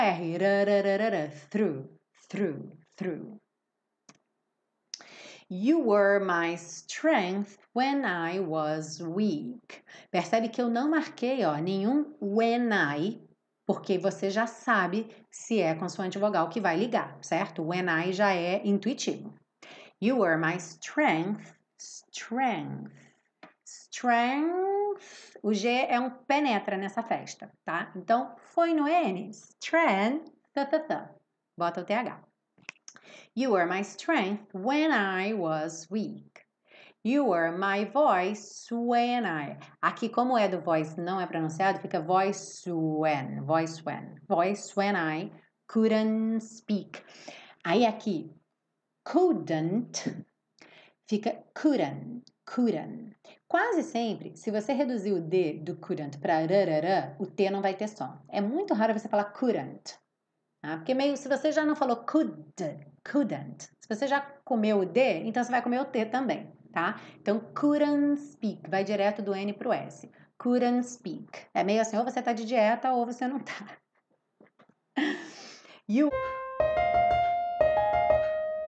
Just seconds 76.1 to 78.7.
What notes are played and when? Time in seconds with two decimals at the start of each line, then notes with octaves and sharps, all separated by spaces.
76.11 C5
76.60 D#5
76.77 F5
76.94 F5
77.11 F5
77.61 D#5
77.77 G#5
77.93 F5
78.10 D#5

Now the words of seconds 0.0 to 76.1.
R. Rararara, through, through, through. You were my strength when I was weak. Percebe que eu não marquei ó, nenhum when I, porque você já sabe se é consoante vogal que vai ligar, certo? When I já é intuitivo. You were my strength, strength. Strength. O G é um penetra nessa festa, tá? Então, foi no N. Strength. Bota o TH. You were my strength when I was weak. You were my voice when I. Aqui, como é do voice não é pronunciado, fica voice when. Voice when. Voice when I couldn't speak. Aí aqui, couldn't fica couldn't. Couldn't. Quase sempre, se você reduzir o D do couldn't para rarará, o T não vai ter som. É muito raro você falar couldn't. Tá? Porque meio, se você já não falou could, couldn't, se você já comeu o D, então você vai comer o T também, tá? Então, couldn't speak, vai direto do N pro S. Couldn't speak. É meio assim, ou você tá de dieta ou você não tá. You